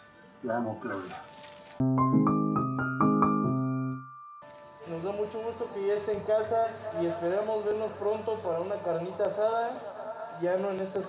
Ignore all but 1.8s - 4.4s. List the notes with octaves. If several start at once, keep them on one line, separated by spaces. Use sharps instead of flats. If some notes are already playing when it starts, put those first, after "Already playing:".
Already playing: C3
C6
D#3 G#3 C4
D6
C3 D#6
F6
D#3 G#3 C4 D6
D6
C3